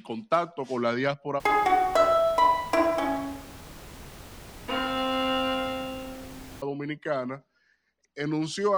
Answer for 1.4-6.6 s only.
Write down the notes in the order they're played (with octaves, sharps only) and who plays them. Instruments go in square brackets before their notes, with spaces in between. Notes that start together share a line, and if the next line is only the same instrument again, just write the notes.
[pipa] G#4
F#4
E5
B5
E4
C#4
[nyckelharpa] C4 F5